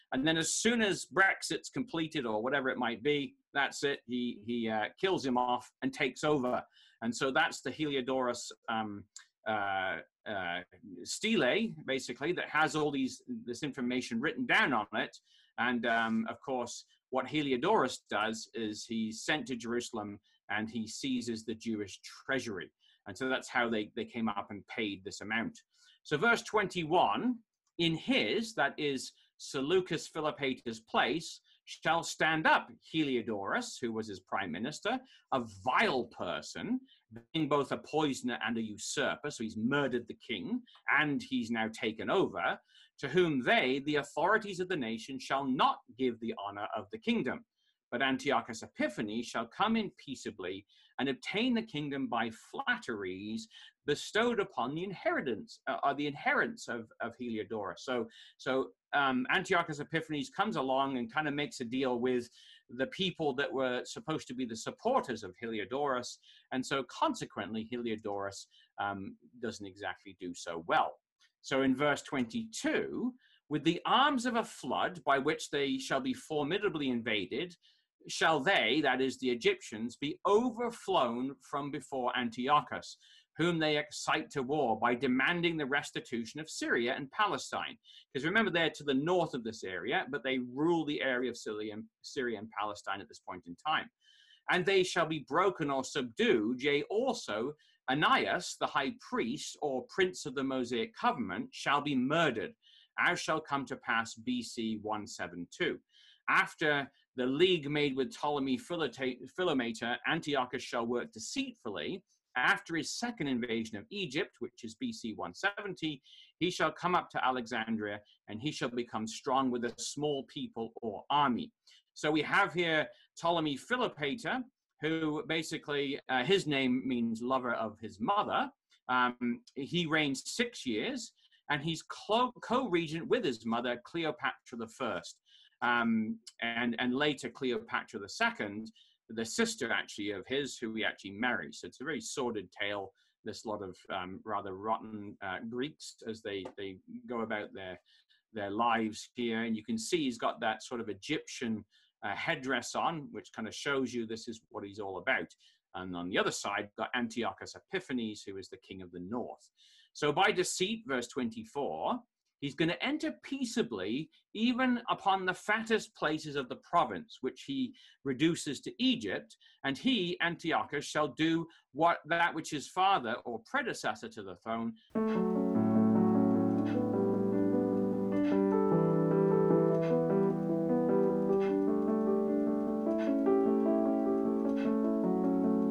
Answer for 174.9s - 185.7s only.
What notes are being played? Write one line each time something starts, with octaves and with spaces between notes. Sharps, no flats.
A3
F#3
C#4
A2
A3
F#3
C#4
A2
D4
B3
G3
G3
D4
B3
G3
G3
D4
G3
A4
E3
D4
G3
A4
E3
E4
B3
G3
G3
E4
B3
G3
G3
G4
D4
A3
A3
G4
D4
A3
A3
E4
C#4
G4
A3
E4
C#4
G4
A3
C#4
A3
E4
F#3
C#4
A3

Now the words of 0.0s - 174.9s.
And then as soon as Brexit's completed or whatever it might be, that's it. He, he uh, kills him off and takes over. And so that's the Heliodorus um, uh, uh, stele, basically, that has all these this information written down on it. And um, of course, what Heliodorus does is he's sent to Jerusalem and he seizes the Jewish treasury. And so that's how they, they came up and paid this amount. So, verse 21 in his, that is Seleucus Philopator's place, shall stand up Heliodorus, who was his prime minister, a vile person, being both a poisoner and a usurper. So he's murdered the king and he's now taken over, to whom they, the authorities of the nation, shall not give the honor of the kingdom. But Antiochus Epiphanes shall come in peaceably and obtain the kingdom by flatteries bestowed upon the inheritance, uh, or the inheritance of, of Heliodorus. So, so um, Antiochus Epiphanes comes along and kind of makes a deal with the people that were supposed to be the supporters of Heliodorus, and so consequently, Heliodorus um, doesn't exactly do so well. So in verse 22, with the arms of a flood by which they shall be formidably invaded, shall they, that is the Egyptians, be overflown from before Antiochus, whom they excite to war by demanding the restitution of Syria and Palestine. Because remember, they're to the north of this area, but they rule the area of Syria and, Syria and Palestine at this point in time. And they shall be broken or subdued, yea, also Onias, the high priest or prince of the Mosaic covenant, shall be murdered, as shall come to pass BC 172. After the league made with Ptolemy Philometor, Antiochus shall work deceitfully. After his second invasion of Egypt, which is BC 170, he shall come up to Alexandria and he shall become strong with a small people or army. So we have here Ptolemy Philopator, who basically, uh, his name means lover of his mother. Um, he reigned six years and he's co regent with his mother, Cleopatra I um, and and later Cleopatra II, the sister actually of his, who he actually marries. So it's a very sordid tale. This lot of um, rather rotten uh, Greeks as they they go about their their lives here, and you can see he's got that sort of Egyptian uh, headdress on, which kind of shows you this is what he's all about. And on the other side, got Antiochus Epiphanes, who is the king of the north. So by deceit, verse 24, He's going to enter peaceably even upon the fattest places of the province, which he reduces to Egypt. And he, Antiochus, shall do what that which his father or predecessor to the throne